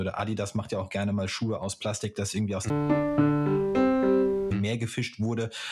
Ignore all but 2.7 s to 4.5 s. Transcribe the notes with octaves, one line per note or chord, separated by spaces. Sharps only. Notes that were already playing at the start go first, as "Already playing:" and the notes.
Already playing: D3
D4
D3
G3
C4
G3